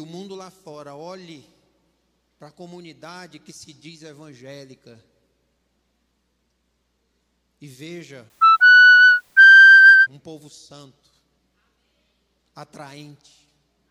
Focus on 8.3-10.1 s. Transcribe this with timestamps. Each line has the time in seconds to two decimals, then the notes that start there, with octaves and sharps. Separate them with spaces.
8.42 E6
8.61 F#6
9.37 G6